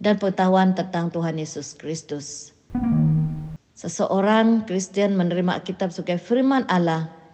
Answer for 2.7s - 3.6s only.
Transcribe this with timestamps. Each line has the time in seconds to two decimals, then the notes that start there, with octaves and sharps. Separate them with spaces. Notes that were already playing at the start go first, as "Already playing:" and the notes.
2.75 B3
2.83 A#3
2.92 D#3